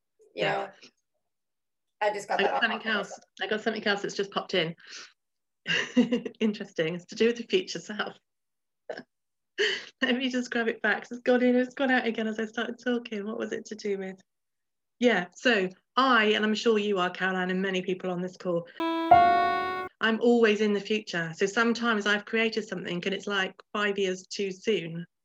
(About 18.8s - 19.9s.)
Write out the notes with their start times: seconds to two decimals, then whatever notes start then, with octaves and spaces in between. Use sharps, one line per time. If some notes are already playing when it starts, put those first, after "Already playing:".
Already playing: E4
19.11 F#4 F5